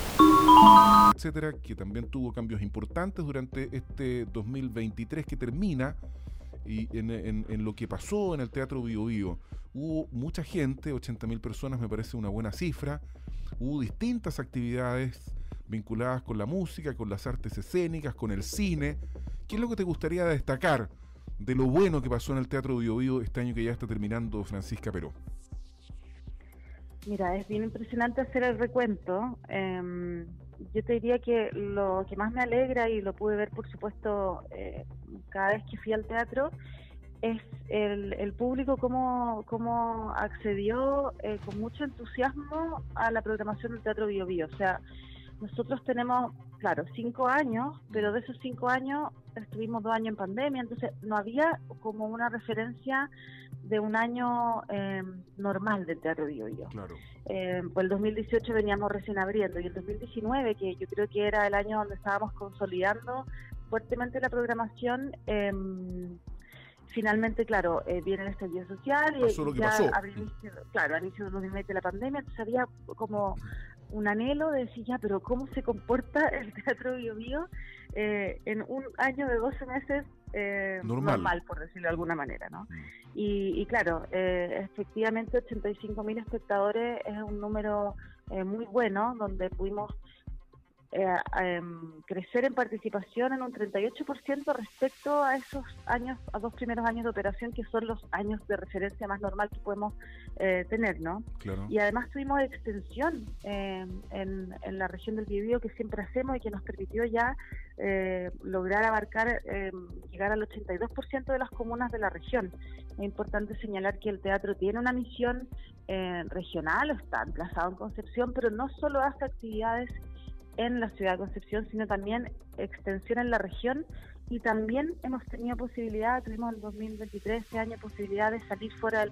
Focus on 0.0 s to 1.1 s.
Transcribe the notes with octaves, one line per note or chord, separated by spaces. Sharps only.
D#4 C#6
B5
A5
G#3 B5
D#6
D#6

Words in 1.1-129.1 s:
etcétera, que también tuvo cambios importantes durante este 2023 que termina y en, lo que pasó en el Teatro Bio, Bio. Hubo mucha gente, 80.000 personas me parece una buena cifra, hubo distintas actividades vinculadas con la música, con las artes escénicas, con el cine. ¿Qué es lo que te gustaría destacar de lo bueno que pasó en el Teatro Bio, este año que ya está terminando Francisca Peró? Mira, es bien impresionante hacer el recuento. Em, yo te diría que lo que más me alegra, y lo pude ver por supuesto eh, cada vez que fui al teatro, es el, público cómo, cómo accedió eh, con mucho entusiasmo a la programación del Teatro Bio. O sea, nosotros tenemos, claro, cinco años, pero de esos cinco años estuvimos dos años en pandemia, entonces no había como una referencia de un año eh, normal del Teatro Bio Claro. Eh, pues el 2018 veníamos recién abriendo y el 2019, que yo creo que era el año donde estábamos consolidando fuertemente la programación, em, finalmente, claro, eh, viene el estallido social y ya claro, al inicio del 2020 la pandemia, entonces había como un anhelo de decir, ya, pero ¿cómo se comporta el Teatro Bio Bio eh, en un año de 12 meses eh, normal. por decirlo de alguna manera, ¿no? Mm. Y, claro, eh, efectivamente 85 mil espectadores es un número eh, muy bueno, donde pudimos eh, em, crecer en participación en un 38% respecto a esos años, a dos primeros años de operación, que son los años de referencia más normal que podemos eh, tener, ¿no? Y además tuvimos extensión em, en, en, la región del Biobío que siempre hacemos y que nos permitió ya eh, lograr abarcar, em, llegar al 82% de las comunas de la región. Es importante señalar que el teatro tiene una misión regional, está emplazado en Concepción, pero no solo hace actividades en la ciudad de Concepción, sino también extensión en la región y también hemos tenido posibilidad, tuvimos en 2023 este año posibilidad de salir fuera del